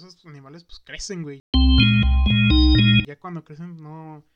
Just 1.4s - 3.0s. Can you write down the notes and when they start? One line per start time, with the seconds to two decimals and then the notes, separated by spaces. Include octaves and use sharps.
1.54 C2 C4
1.78 A#2 G#3
2.03 C2
2.26 A#2 G#3
2.50 C2 D#4
2.75 A#2 G#3